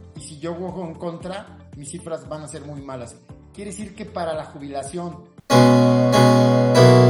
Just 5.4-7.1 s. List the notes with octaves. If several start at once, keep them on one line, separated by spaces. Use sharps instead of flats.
B2 G#3 C#4
B2 G#3 C#4
B1 B2 A#3 E4